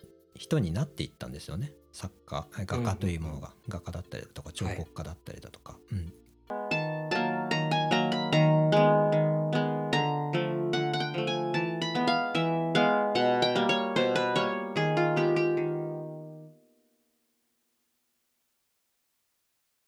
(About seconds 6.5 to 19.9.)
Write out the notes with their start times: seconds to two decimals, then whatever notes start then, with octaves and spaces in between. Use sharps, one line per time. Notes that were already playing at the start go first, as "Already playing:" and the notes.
Already playing: G#3 B3
6.71 D#3 A5
7.11 F#3 A#3 A5
7.51 D#3 A#5
7.71 G#5
7.91 F#3 A#3 A#5
8.12 B5
8.32 D#3 A#5
8.72 G#3 B3
9.12 D#3
9.53 G#3 B3
9.93 D3 A#5
10.33 F3 A3
10.73 D3 F#5
10.93 F#5
11.00 G5
11.14 F3 A3
11.27 G#5
11.54 E3 A5
11.82 B5
11.95 G#3 B3
12.07 F5
12.35 E3 E5
12.75 G#3 B3 F5
13.15 B2 F#5
13.42 G5
13.55 G3 A#3
13.69 C#5
13.96 B2 C5
14.16 B4
14.36 G3 A#3 C#5
14.76 D#3 G#4
14.97 F4
15.16 G#3 B3 G4
15.36 G4
15.57 D#3